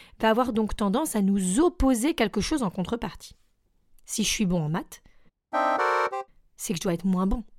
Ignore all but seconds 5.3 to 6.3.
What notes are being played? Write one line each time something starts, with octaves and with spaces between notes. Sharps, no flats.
C4 D4 D#4 E5 G5
F#4 A4 A#4 C5 D5 F#5
G4 C5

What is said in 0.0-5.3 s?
va avoir donc tendance à nous opposer quelque chose en contrepartie. Si je suis bon en maths,